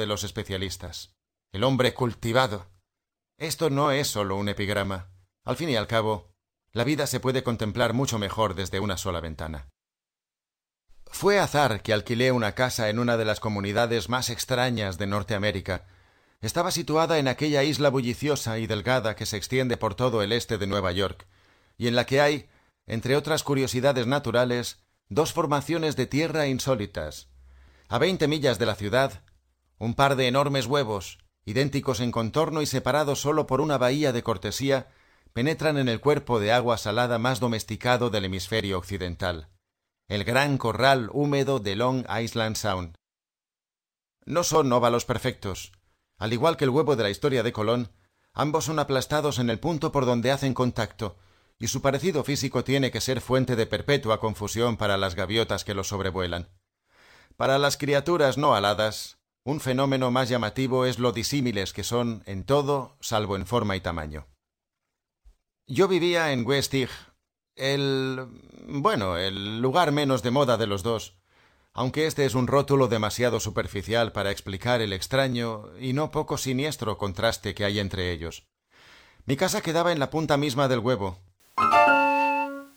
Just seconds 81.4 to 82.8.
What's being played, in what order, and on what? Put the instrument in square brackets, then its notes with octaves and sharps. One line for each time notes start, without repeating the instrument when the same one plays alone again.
[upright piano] C6 D#6 E6
[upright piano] D5 F5 D6 [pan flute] A5
[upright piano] C#4 F6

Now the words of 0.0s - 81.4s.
de los especialistas, el hombre cultivado. Esto no es solo un epigrama. Al fin y al cabo, la vida se puede contemplar mucho mejor desde una sola ventana. Fue azar que alquilé una casa en una de las comunidades más extrañas de Norteamérica. Estaba situada en aquella isla bulliciosa y delgada que se extiende por todo el este de Nueva York, y en la que hay, entre otras curiosidades naturales, dos formaciones de tierra insólitas. A veinte millas de la ciudad, un par de enormes huevos, idénticos en contorno y separados solo por una bahía de cortesía, penetran en el cuerpo de agua salada más domesticado del hemisferio occidental el gran corral húmedo de Long Island Sound. No son óvalos perfectos. Al igual que el huevo de la historia de Colón, ambos son aplastados en el punto por donde hacen contacto, y su parecido físico tiene que ser fuente de perpetua confusión para las gaviotas que los sobrevuelan. Para las criaturas no aladas, un fenómeno más llamativo es lo disímiles que son en todo, salvo en forma y tamaño. Yo vivía en West el. bueno, el lugar menos de moda de los dos, aunque este es un rótulo demasiado superficial para explicar el extraño y no poco siniestro contraste que hay entre ellos. Mi casa quedaba en la punta misma del huevo,